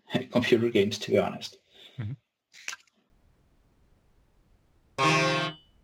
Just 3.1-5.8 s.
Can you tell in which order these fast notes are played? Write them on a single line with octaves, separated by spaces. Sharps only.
C3 D#3 F3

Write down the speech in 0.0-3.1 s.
computer games, to be honest.